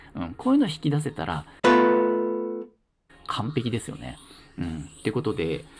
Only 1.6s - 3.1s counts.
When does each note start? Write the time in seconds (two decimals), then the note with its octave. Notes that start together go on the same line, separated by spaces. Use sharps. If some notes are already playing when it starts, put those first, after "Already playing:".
1.64 A3 B3 F4 B4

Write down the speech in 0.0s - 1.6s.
うん、こういうの引き出せたら